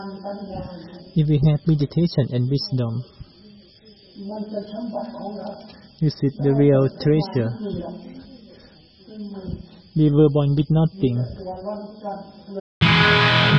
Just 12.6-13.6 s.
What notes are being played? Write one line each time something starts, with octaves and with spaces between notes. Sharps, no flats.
E3 G#3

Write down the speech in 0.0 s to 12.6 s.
If we have meditation and wisdom, this is the real treasure. We were born with nothing,